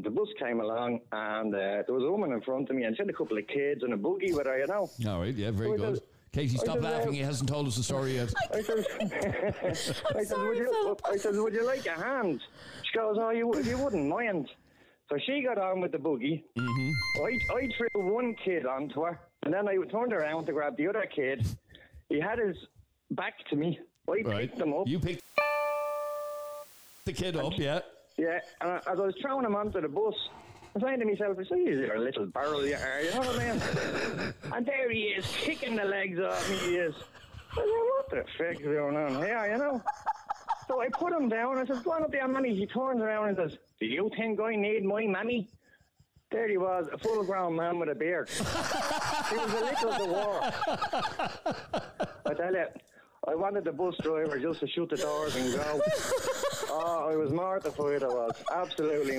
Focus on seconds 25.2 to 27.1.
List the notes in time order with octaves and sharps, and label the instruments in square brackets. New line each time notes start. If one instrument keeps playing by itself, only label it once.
[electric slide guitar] D5 A5